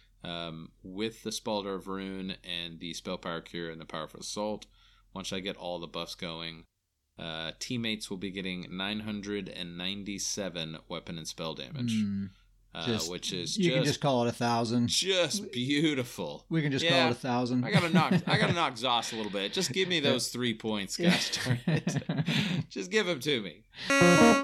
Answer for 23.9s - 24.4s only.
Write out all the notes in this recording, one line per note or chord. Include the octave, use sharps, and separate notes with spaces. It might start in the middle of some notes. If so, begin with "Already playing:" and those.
Already playing: C#4
F3
A#3 D#4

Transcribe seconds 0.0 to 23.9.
Um, with the Spalder of Rune and the Spell Power Cure and the Powerful Assault, once I get all the buffs going, uh, teammates will be getting 997 weapon and spell damage, Hmm. Uh, Just- which is you can just just call it a thousand. just beautiful. We can just Yeah. call it a thousand. I gotta knock. I gotta knock ZOS a little bit. Just give me those three points, gosh darn it. Just give them to me.